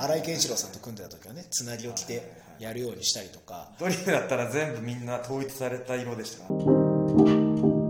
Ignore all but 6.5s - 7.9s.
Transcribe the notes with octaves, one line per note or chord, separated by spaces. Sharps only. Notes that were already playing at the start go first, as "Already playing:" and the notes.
Already playing: D#3 G3 C4 D#4
D#3 G3 C4 D#4
D#3 A3 D#4 G4
D#3 A3 D#4 G4